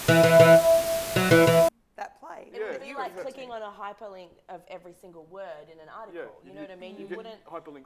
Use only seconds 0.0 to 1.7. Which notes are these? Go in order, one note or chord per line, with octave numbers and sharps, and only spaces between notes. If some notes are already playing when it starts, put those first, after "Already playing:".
E3
E3
E3
F#3
E3
E3